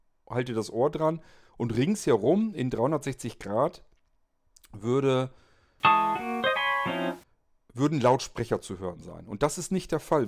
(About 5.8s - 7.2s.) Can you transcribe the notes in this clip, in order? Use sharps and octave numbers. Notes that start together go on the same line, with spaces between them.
E3 G#3 A5 C#6 D#6
A#3 F#4
C5 D#5
C#5 G#5 B5 C6
F3 C4 C#4 D#4 E4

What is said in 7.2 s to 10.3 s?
würden Lautsprecher zu hören sein. Und das ist nicht der Fall.